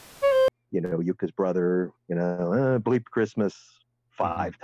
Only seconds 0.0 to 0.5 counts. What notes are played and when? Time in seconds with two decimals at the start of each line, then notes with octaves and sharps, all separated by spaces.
0.23 C#5
0.32 C5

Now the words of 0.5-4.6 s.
you know, Yuka's brother, you know, uh, bleep Christmas 5 mm-hmm.